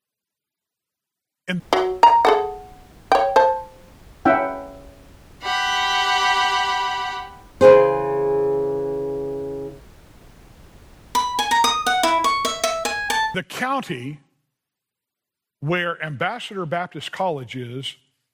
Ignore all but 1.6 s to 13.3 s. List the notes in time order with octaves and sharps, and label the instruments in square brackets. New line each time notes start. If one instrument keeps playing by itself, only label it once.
[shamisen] F#3
A#5
G#4 A4 F#5
C#5 G5
C5 A5
[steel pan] C#4 E4 E5 F#5 G5
[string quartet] G4 F#5 B5
[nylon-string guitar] C#3 E3 G#4 C5
[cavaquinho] B5
G#5
A#5
D#6
F#5
E4
C#6
E5
E5
G#5
A5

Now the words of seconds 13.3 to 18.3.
the county where Ambassador Baptist College is,